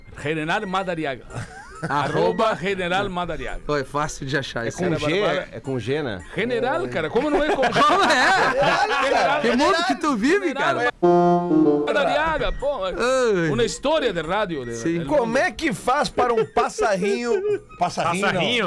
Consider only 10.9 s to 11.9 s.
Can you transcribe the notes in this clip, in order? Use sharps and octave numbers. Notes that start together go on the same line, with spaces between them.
F3
D#3
D3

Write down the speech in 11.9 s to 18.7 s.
Madariaga, pô. Ai. Uma história de rádio. De, Sim. Como é que faz para um passarinho... Passarinho? Passarinho?